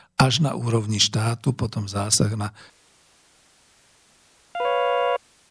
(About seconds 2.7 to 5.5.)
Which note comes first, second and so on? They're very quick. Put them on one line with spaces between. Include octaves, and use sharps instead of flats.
F5 B4 C#5